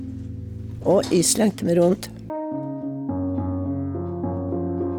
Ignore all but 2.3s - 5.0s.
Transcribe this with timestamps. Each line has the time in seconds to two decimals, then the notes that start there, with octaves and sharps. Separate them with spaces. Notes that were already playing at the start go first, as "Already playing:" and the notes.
Already playing: D#4
2.51 C#3
2.81 C#3
3.09 F#2
3.38 F#2
3.65 C#3
3.95 F3
4.23 F#2
4.52 F3
4.80 F3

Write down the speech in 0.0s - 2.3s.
Og jeg slengte meg rundt,